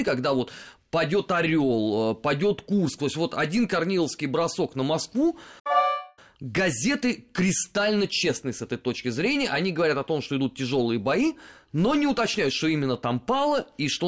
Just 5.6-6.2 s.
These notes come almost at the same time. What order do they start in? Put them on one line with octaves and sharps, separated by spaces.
D5 F#5 C#5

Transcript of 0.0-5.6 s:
когда вот падет Орел, э, падет Курск, то есть вот один Корниловский бросок на Москву,